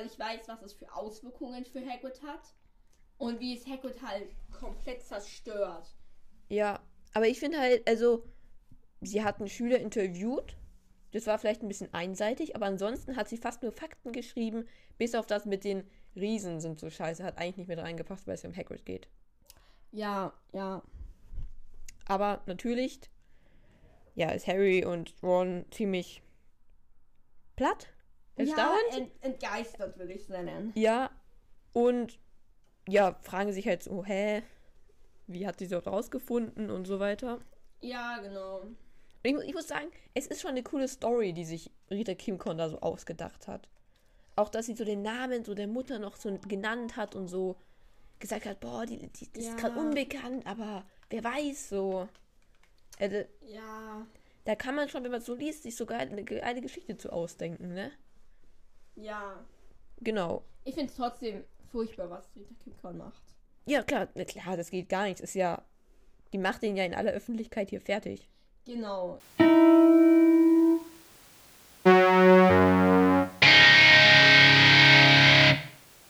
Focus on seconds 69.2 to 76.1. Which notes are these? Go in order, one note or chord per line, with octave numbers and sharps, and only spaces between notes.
D#4 E4
F#3
F#2
C#3 D#4